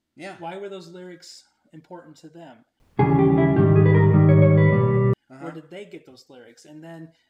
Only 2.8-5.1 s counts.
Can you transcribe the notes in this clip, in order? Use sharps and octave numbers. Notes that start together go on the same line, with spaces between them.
D#2 C#3 E3 G3 G#4
G4
E4
G#2 D#3 G3 G4
G#4
B4
A#4
G#2 D#3 G3
C#5
C#5
B4
B1 A#2 G3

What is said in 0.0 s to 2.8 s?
Yeah. why were those lyrics important to them